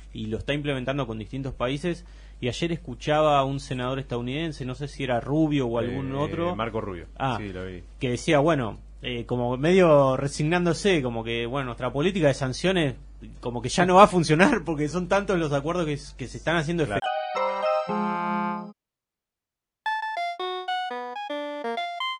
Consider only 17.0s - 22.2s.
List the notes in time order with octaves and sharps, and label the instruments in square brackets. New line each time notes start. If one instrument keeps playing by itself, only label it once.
[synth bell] D#5 F#5 G5
[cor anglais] G3 [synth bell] C5 A#5 E6
[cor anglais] D#5 [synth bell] G5 E6
[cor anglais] F3 [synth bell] G#3
[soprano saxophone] A5
A5
F5
F#4
F#5
B3
G#5
D4
A#3
F5
C6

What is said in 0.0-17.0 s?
y lo está implementando con distintos países. Y Y ayer escuchaba a un senador estadounidense, no sé si era Rubio o algún Eh, otro, Marco Rubio. Ah. Sí, lo vi. que decía, bueno, eh, como medio resignándose, como que, bueno, nuestra política de sanciones como que ya no va a funcionar porque son tantos los acuerdos que, que se están haciendo Claro.